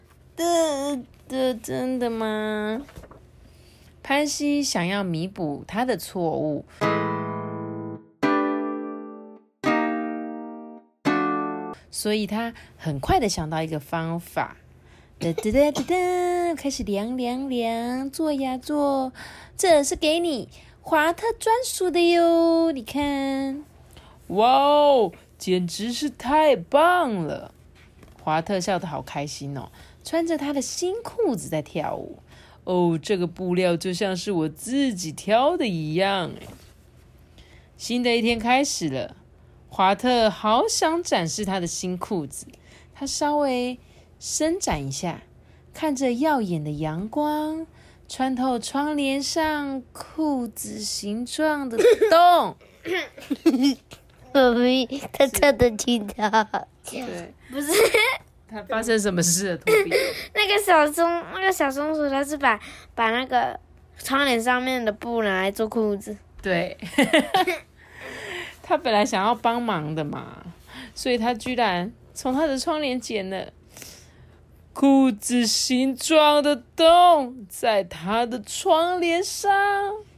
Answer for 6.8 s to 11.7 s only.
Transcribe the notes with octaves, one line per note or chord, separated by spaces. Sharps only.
A2 E3 G#3
A3 D4 G4 B4
A#3 D#4 G4
F3 A3 D4 F#4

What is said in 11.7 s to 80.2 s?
所以他很快的想到一个方法。哒哒哒哒哒，开始量量量，做呀做，这是给你华特专属的哟，你看，哇哦，简直是太棒了！华特笑得好开心哦，穿着他的新裤子在跳舞。哦，这个布料就像是我自己挑的一样哎。新的一天开始了，华特好想展示他的新裤子，他稍微。伸展一下，看着耀眼的阳光穿透窗帘上裤子形状的洞。我咪，他唱的清楚。对，不是。他发生什么事了？那个小松，那个小松鼠，它是把把那个窗帘上面的布拿来做裤子。对。他本来想要帮忙的嘛，所以他居然从他的窗帘剪了。裤子形状的洞在他的窗帘上，